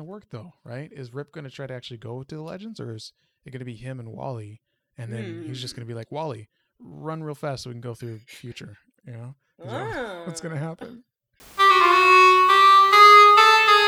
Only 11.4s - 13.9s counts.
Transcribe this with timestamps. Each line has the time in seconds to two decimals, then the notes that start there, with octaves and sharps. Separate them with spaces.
11.59 G4
11.71 F#4
11.82 F4
11.93 F#4
12.49 G4
12.93 G#4
13.37 A4
13.68 G#4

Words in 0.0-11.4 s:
to work though? Right? Is Rip going to try to actually go to the Legends, or is it going to be him and Wally? And then he's just Hmm. going to be like, Wally, run real fast so we can go through future. You know, that what's going to Ah. happen?